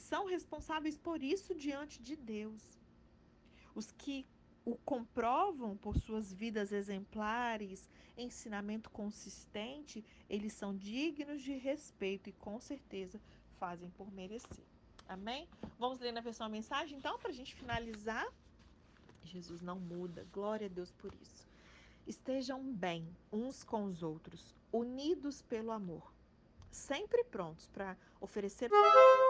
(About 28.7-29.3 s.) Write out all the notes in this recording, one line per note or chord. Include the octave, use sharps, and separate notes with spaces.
G#4
E5
C5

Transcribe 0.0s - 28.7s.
são responsáveis por isso diante de Deus. Os que o comprovam por suas vidas exemplares, ensinamento consistente, eles são dignos de respeito e com certeza fazem por merecer. Amém? Vamos ler na versão a mensagem então para a gente finalizar. Jesus não muda, glória a Deus por isso. Estejam bem uns com os outros, unidos pelo amor, sempre prontos para oferecer